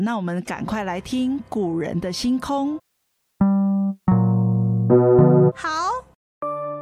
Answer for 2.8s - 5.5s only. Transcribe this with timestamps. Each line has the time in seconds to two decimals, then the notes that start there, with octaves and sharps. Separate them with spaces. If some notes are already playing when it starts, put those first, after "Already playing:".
3.41 G3
4.08 A#2 F#3
4.90 B2
5.18 D3 F3